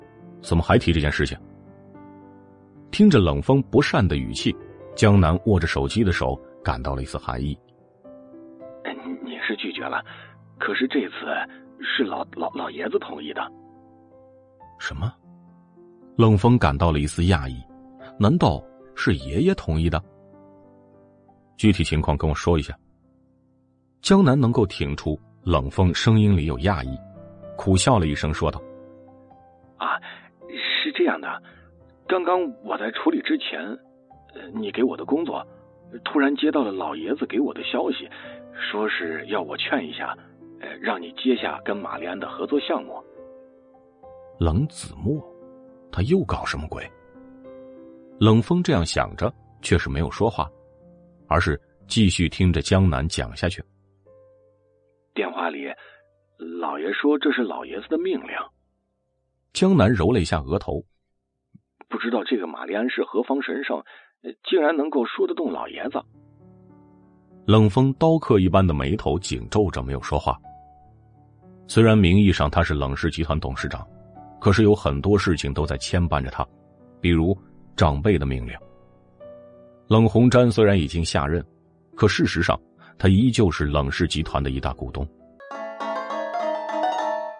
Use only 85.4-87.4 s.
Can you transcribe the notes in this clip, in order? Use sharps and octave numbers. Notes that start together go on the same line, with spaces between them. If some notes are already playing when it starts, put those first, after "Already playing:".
Already playing: C#5
A3 C#4
A3 C#4 A#4
C5
A3 D#4 C#5
F5
A3 D#4 D#5
A5
A3 D#4 A5
F#5
A#5
A3 D#4 A5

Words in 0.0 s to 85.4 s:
怎么还提这件事情？听着冷风不善的语气，江南握着手机的手感到了一丝寒意。你是拒绝了，可是这次是老老老爷子同意的。什么？冷风感到了一丝讶异，难道？是爷爷同意的，具体情况跟我说一下。江南能够听出冷风声音里有讶异，苦笑了一声，说道：“啊，是这样的，刚刚我在处理之前，你给我的工作，突然接到了老爷子给我的消息，说是要我劝一下，呃，让你接下跟玛丽安的合作项目。”冷子墨，他又搞什么鬼？冷风这样想着，却是没有说话，而是继续听着江南讲下去。电话里，老爷说这是老爷子的命令。江南揉了一下额头，不知道这个玛丽安是何方神圣，竟然能够说得动老爷子。冷风刀刻一般的眉头紧皱着，没有说话。虽然名义上他是冷氏集团董事长，可是有很多事情都在牵绊着他，比如。长辈的命令。冷红毡虽然已经下任，可事实上他依旧是冷氏集团的一大股东，